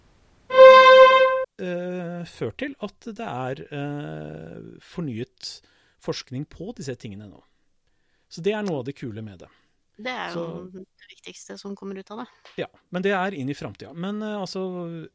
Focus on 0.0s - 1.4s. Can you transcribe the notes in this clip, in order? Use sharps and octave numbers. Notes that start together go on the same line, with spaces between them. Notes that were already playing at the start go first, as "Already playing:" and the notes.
C5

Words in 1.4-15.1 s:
øh, ført til at det er øh, fornyet forskning på disse tingene nå. Så det er noe av det kule med det. Det er jo Så- det viktigste som kommer ut av det. Ja, men det er inn i framtida. Men altså